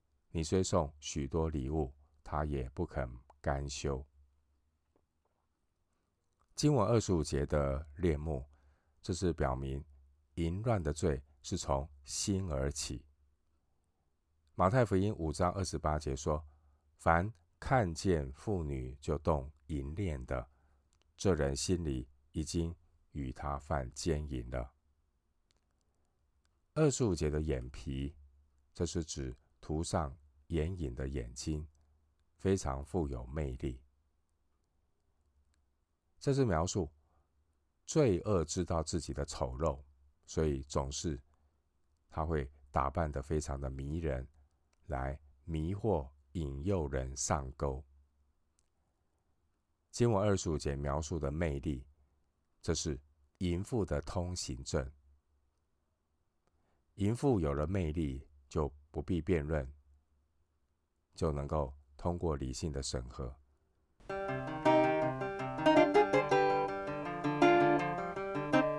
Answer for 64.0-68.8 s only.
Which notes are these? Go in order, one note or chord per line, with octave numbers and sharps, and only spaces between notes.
G3
C3
D#3
C3 D#4 G4
D#3
C3
G3
C3
D#3
D#4
G3 D4 F4
G3 F4 G#4
D3 G#4 C5
D3 G4 B4
G3
G3
D3
F3
D3
G#3 D4 F4
D3
F3
G3
G3
D3
D3 C4 D#4